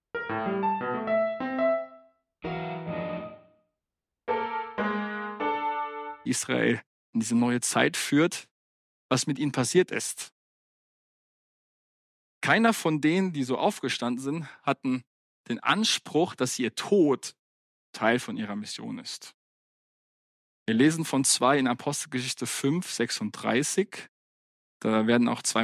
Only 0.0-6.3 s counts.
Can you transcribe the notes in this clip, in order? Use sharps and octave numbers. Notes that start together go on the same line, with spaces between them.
A#4
A2
G3
A5
B2
A3
E5
C4
E5
E3 F#3 F#4 A#4 E5 F5
F2 A2 D4 D#5
A#3 A4 A#4
G#3 A#3
D4 A4 A5